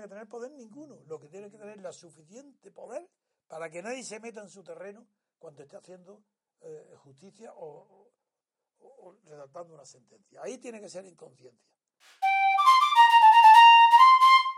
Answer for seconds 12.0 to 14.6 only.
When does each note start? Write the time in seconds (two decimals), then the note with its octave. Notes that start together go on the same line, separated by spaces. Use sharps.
12.22 G5
12.58 D6
12.66 C6
12.81 D6
12.95 A#5
13.10 A#5
13.22 A5
13.32 A#5
13.43 A5
13.54 A#5
13.91 A#5
13.99 C6
14.21 C6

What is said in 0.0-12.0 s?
que tener poder ninguno, lo que tiene que tener es la suficiente poder para que nadie se meta en su terreno cuando esté haciendo eh, justicia o, o, redactando una sentencia. Ahí tiene que ser inconsciencia.